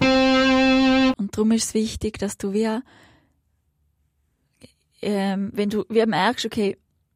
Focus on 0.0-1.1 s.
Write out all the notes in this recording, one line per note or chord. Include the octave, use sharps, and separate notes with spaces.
C4